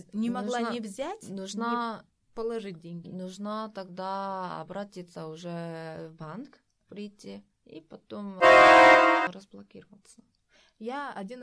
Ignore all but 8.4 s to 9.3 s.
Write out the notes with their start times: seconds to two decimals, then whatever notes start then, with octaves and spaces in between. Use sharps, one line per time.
8.41 D#4 E4 F#4 C5 D#5 F5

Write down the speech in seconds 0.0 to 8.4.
не могла Нужно- ни взять, Нужно, положить деньги. нужно тогда обратиться уже в банк, прийти и потом